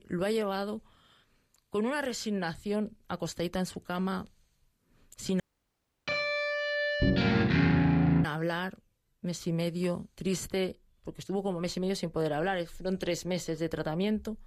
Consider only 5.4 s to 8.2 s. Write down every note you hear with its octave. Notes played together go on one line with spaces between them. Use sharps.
D5
C2 F#2
A2 A#3
E2 C#3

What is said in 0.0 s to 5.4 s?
lo ha llevado con una resignación acostadita en su cama, sin